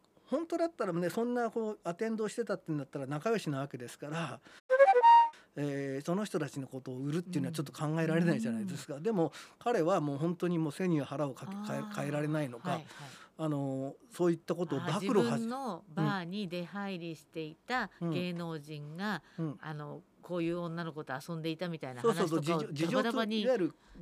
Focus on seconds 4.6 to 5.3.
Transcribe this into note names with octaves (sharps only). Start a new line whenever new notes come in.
C5
C#5
G5
B4
A#5